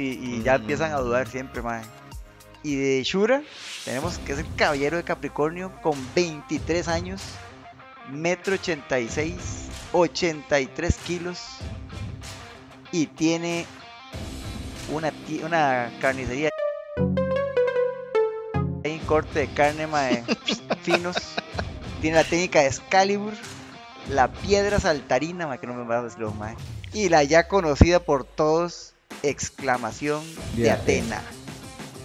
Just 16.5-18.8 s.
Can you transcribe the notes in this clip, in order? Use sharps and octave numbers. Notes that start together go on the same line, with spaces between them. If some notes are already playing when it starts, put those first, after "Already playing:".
Already playing: D#5
D5
F2 C#3 F#3 B4
C5
C5
C#5
B4
C5
B4
A4
F2 C#3 F3 G#4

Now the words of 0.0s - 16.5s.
y, y ya Mm. empiezan a dudar siempre, Mae. Y de Shura, tenemos que es el caballero de Capricornio con 23 años, metro 86, 83 kilos y tiene una, una carnicería